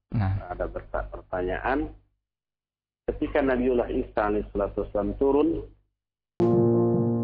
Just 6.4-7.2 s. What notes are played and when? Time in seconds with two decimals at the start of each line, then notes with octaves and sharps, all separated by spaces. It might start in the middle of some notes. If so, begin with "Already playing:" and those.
Already playing: A#2 F3 F4
6.53 A#2
6.74 F3
6.94 A#2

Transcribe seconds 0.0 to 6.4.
nah. ada pertanyaan. Ketika Nabiullah Isa alaihissalam turun,